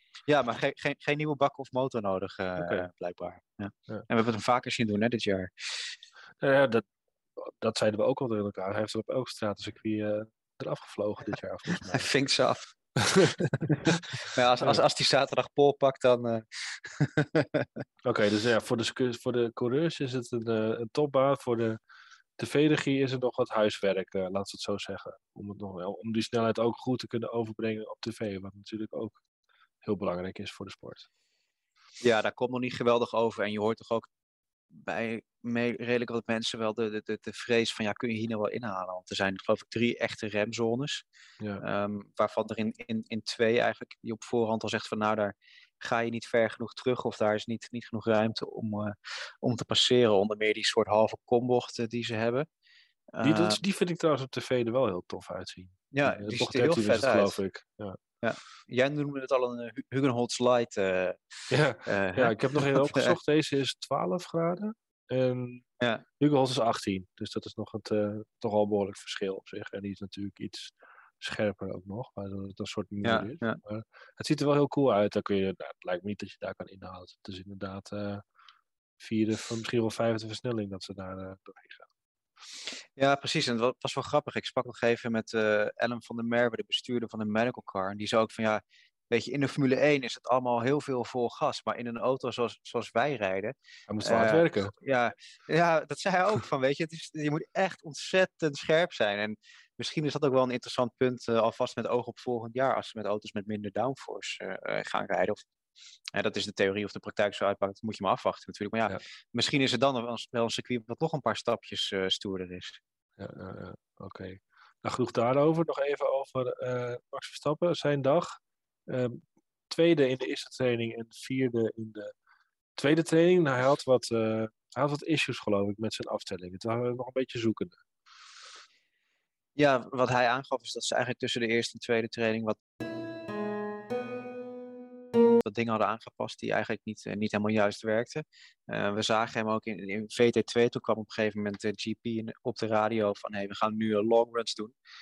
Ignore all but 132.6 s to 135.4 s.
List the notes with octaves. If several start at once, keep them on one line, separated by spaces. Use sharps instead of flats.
E4
G#3
B3
A#3